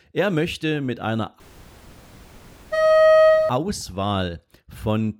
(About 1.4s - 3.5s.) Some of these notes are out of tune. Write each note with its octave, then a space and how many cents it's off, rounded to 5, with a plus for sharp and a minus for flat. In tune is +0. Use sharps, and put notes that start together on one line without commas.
D#5 +25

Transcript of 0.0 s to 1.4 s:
er möchte mit einer